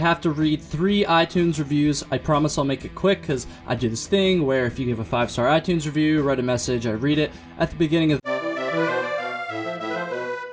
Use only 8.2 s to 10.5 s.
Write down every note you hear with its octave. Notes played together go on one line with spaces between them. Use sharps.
C3 D5
E3
C3 E5
D5
E3
B4
D5
B2 C5
D5
B2 F5
A2 E5
F3
A2 E5
B4
F3 C5
B2 B4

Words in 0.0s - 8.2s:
have to read three iTunes reviews. I promise I'll make it quick because I do this thing where if you give a five star iTunes review, write a message, I read it at the beginning of